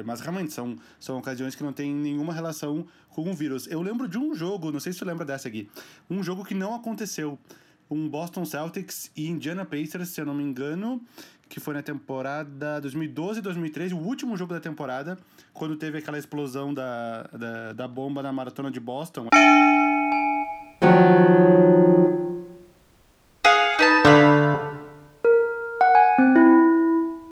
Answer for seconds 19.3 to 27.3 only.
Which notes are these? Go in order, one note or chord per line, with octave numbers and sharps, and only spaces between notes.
D4 E5 G#5 C#7 D#7
G#5
D#3 F3 F#3 C#4
G#4 F5 F#5
D#4 B4 A5
D3 A3 F5 B5
A#4
F#5
G#5
C4
E4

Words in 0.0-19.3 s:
Mas realmente são, são ocasiões que não tem nenhuma relação com o vírus. Eu lembro de um jogo, não sei se você lembra dessa aqui, um jogo que não aconteceu um Boston Celtics e Indiana Pacers, se eu não me engano, que foi na temporada 2012 2013, o último jogo da temporada, quando teve aquela explosão da, da, da bomba na maratona de Boston.